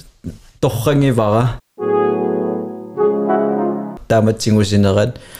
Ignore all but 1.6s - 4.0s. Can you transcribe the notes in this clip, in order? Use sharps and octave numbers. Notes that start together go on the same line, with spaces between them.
A2 F#3 B3 F#4 G#4
C#3 F3 G#3 F#4 G#4
E4 F#4
D#4 F4